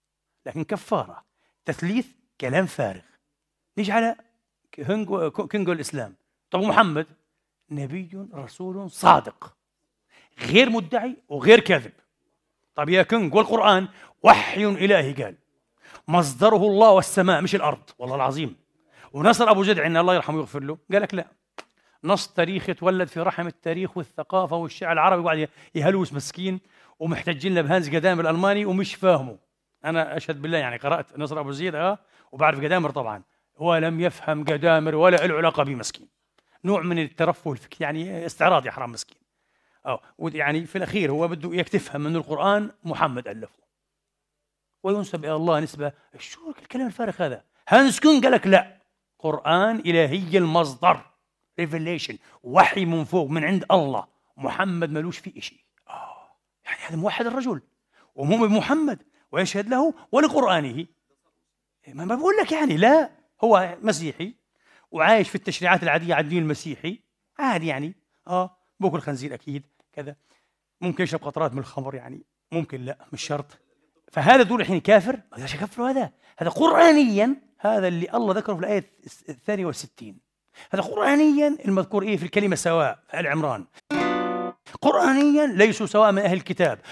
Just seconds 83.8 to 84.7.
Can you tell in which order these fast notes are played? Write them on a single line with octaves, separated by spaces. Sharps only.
D4 F#3 F4 B3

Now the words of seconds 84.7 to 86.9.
قرآنيا ليسوا سواء من أهل الكتاب.